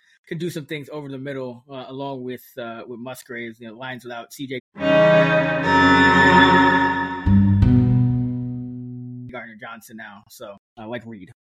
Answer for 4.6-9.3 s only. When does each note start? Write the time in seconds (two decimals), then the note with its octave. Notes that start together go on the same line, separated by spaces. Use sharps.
4.78 E2 C#3 G3 C#4 D#4
5.61 F2 C#3 F#3 A#4 A6
7.26 G2
7.62 B2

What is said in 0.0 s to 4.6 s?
could do some things over the middle, uh, along with uh, with Musgraves. You know, lines without C.J.